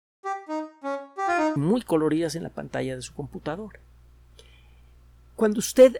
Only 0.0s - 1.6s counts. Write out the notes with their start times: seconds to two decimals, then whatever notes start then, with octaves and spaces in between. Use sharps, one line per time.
0.25 G4
0.48 D#4
0.84 C#4
1.18 G4
1.28 F4
1.38 D#4